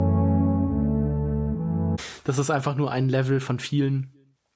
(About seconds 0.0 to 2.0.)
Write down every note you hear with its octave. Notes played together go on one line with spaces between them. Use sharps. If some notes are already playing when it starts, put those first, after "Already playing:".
Already playing: F#2 E3 A3 C#4
D2 D3 A3
F#2 E3 A3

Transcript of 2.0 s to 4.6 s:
das ist einfach nur ein Level von vielen.